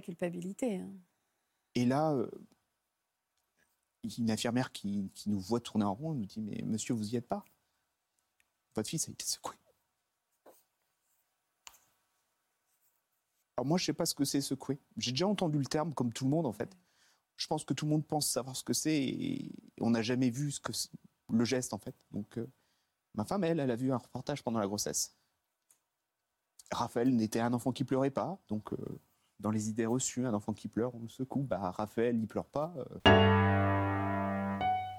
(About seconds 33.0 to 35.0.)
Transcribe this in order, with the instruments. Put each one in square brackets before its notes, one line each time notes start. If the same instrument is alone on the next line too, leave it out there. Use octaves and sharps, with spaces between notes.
[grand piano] G2 F#4 A4 E5 G#6 F7
F#5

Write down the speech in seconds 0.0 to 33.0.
la culpabilité. hein. Et là, euh, une infirmière qui, qui nous voit tourner en rond nous dit Mais monsieur, vous y êtes pas? Votre fils a été secoué. Alors moi, je sais pas ce que c'est secoué. J'ai déjà entendu le terme, comme tout le monde en fait. Je pense que tout le monde pense savoir ce que c'est et on n'a jamais vu ce que le geste en fait. Donc, euh, ma femme, elle, elle a vu un reportage pendant la grossesse. Raphaël n'était un enfant qui pleurait pas, donc euh, dans les idées reçues, un enfant qui pleure, on le secoue. Bah, Raphaël, il pleure pas, euh,